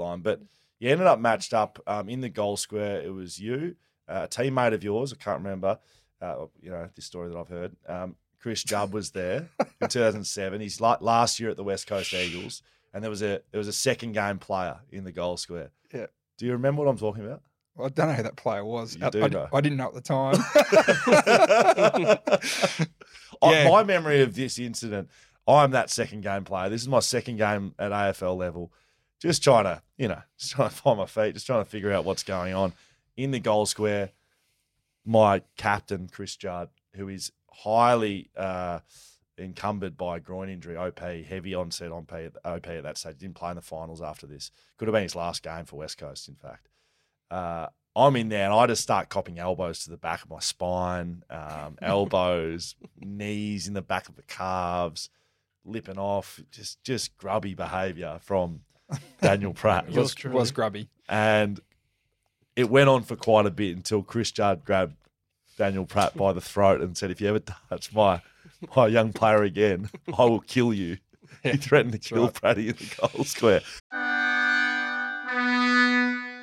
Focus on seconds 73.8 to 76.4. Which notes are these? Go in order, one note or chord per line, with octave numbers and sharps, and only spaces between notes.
B3 D4 F#5 G5
B3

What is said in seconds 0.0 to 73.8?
line. But you ended up matched up um, in the goal square. It was you, uh, a teammate of yours. I can't remember. Uh, you know this story that I've heard. Um, Chris Judd was there in 2007. He's like last year at the West Coast Eagles, and there was a there was a second game player in the goal square. Yeah. Do you remember what I'm talking about? Well, I don't know who that player was. You I, do I, know. I didn't know at the time. I- my memory of this incident, I'm that second game player. This is my second game at AFL level. Just trying to, you know, just trying to find my feet, just trying to figure out what's going on. In the goal square, my captain, Chris Judd, who is highly uh, encumbered by groin injury, OP, heavy onset OP, OP at that stage. Didn't play in the finals after this. Could have been his last game for West Coast, in fact. Uh, I'm in there and I just start copping elbows to the back of my spine, um, elbows, knees in the back of the calves, lipping off, just just grubby behaviour from Daniel Pratt. Yours was, truly. was grubby. And it went on for quite a bit until Chris Judd grabbed Daniel Pratt by the throat and said, "If you ever touch my my young player again, I will kill you." he threatened to kill right. Pratty in the goal square,